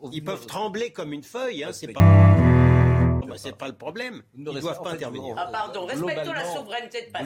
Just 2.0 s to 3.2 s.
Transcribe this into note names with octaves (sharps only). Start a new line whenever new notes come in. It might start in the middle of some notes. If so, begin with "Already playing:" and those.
Already playing: G2 E3
E2 B2